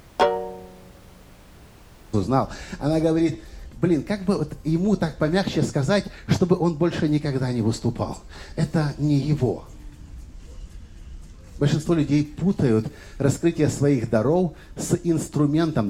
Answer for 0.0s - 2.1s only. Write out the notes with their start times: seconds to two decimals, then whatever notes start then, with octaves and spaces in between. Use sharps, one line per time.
0.20 F#3 A#4 D5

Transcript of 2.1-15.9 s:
узнал. Она говорит, блин, как бы вот ему так помягче сказать, чтобы он больше никогда не выступал. Это не его. Большинство людей путают раскрытие своих даров с инструментом